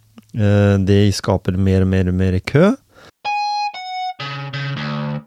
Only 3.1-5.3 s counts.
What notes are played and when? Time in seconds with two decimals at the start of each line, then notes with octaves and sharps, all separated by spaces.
3.26 G#5
3.75 F#5
4.20 C#3
4.53 C#3
4.77 D2